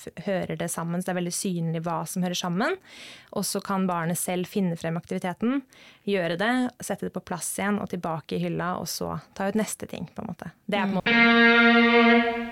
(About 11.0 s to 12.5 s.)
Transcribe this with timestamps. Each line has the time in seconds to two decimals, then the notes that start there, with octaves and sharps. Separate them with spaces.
11.07 A#3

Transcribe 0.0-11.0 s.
hører det sammen. Så det er veldig synlig hva som hører sammen. Og så kan barnet selv finne frem aktiviteten, gjøre det, sette det på plass igjen og tilbake i hylla, og så ta ut neste ting, på en måte. Det er på en mm.